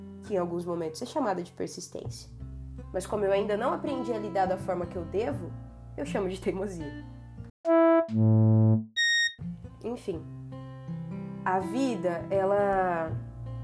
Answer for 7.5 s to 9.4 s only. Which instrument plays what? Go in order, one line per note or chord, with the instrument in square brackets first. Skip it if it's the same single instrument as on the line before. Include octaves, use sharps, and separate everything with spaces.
[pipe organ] E4
A2
A#6